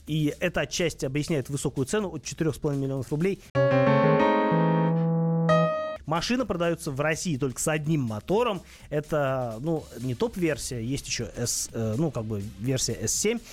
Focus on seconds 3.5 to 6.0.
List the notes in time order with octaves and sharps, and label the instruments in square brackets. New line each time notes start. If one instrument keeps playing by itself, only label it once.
[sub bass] C3 [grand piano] C#4
[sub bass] C3 [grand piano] C4
[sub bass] C#3 [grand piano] A3
[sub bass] D#3 [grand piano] G#3
[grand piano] D#4
[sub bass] E3
[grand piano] D#5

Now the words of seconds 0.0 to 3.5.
и это отчасти объясняет высокую цену от 4,5 миллионов рублей.